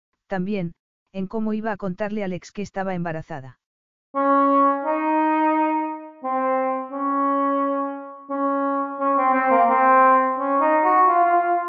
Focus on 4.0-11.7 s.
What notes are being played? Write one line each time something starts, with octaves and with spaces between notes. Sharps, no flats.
C#4
D#4
C4
C#4
C#4
C#4
C4
C4
A#3
C4
C#4
D#4
F#4
F4
F4
F4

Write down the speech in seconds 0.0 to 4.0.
también, en cómo iba a contarle a Alex que estaba embarazada.